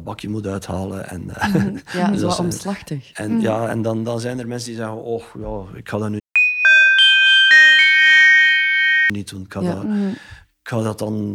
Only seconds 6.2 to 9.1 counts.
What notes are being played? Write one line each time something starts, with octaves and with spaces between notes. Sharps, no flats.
D#7
G6
G7
A#6
C#7